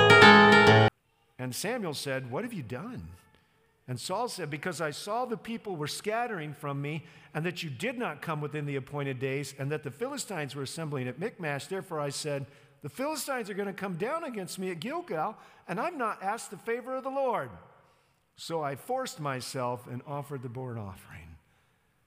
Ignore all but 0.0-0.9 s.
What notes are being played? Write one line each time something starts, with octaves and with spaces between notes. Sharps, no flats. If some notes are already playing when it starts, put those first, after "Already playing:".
Already playing: A2 E3 G#4
A#4
G#3 A4
A#4
A2